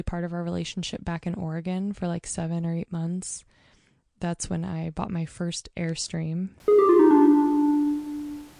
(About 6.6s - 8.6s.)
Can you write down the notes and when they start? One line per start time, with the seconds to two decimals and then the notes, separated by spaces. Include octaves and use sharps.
6.68 G#4
6.79 G4
6.89 F4
6.99 D#4
7.11 D4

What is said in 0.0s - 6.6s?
part of our relationship back in Oregon for like seven or eight months. That's when I bought my first Airstream,